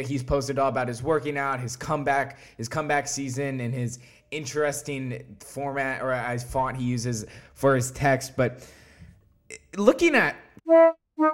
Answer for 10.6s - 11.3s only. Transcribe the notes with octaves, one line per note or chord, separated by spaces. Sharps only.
E4
D#4